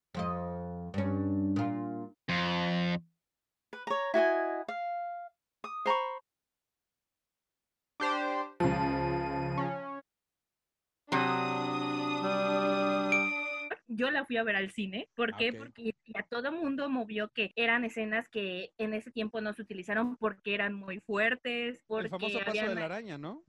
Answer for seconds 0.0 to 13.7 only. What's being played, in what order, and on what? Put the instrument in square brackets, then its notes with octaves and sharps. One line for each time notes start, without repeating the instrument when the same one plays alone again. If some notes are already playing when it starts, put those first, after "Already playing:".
[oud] F2 F3 D#5
G2 C#4
A#2 F4
[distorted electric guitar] F2
[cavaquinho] B4
C#5 A#5
E4 F#4 D#5 G#5
F5
D#6
C5 A#5 B5 C#6
[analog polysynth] D4 G4 C5
[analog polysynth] C#2 D#7 [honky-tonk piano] C#3 F3
[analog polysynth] C#4
[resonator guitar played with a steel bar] C3 F#3 [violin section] D4 D#6
[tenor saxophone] G3
[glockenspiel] D7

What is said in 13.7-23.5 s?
yo la fui a ver al cine. ¿Por qué? ok. Porque a todo mundo movió que eran escenas que en ese tiempo no se utilizaron porque eran muy fuertes, porque El famoso paso habían- de la araña, ¿no?